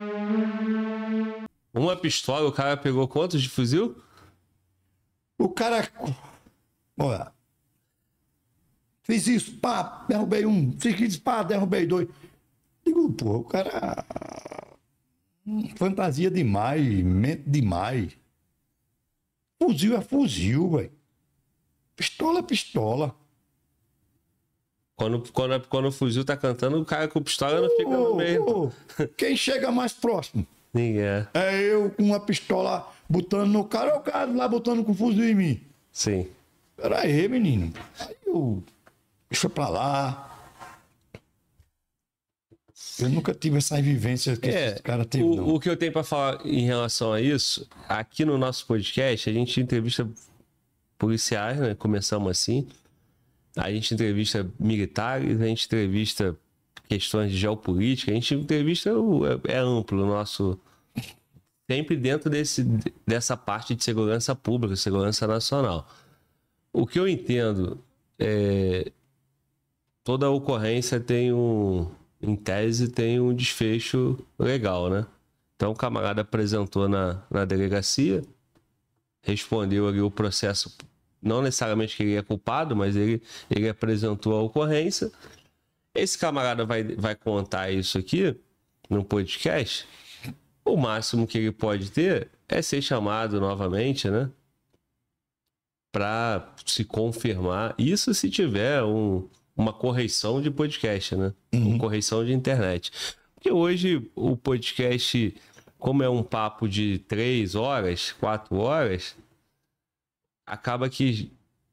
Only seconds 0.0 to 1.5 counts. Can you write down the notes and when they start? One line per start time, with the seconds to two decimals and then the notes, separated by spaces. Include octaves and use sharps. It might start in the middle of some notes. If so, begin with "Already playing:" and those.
Already playing: G#3
0.26 A3